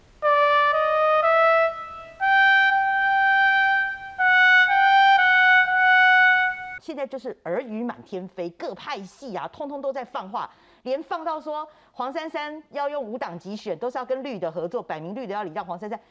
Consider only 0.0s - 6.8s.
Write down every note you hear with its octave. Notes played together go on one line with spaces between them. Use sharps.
D5
D#5
E5
G5
G5
F#5
G5
F#5
F#5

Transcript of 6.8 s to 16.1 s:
现在就是耳语满天飞，各派系啊，通通都在放话。连放到说黄珊珊要用五党籍选，都是要跟绿的合作，摆明绿的要礼让黄珊珊。